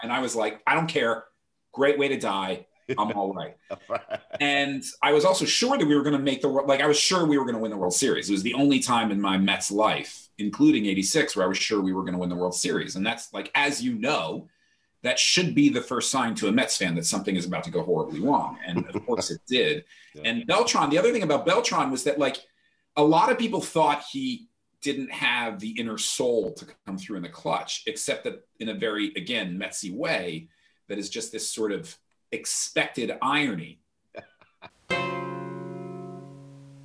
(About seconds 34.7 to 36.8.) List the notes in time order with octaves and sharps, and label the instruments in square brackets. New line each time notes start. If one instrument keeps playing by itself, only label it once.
[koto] C#3 C5 [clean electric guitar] F#3 F4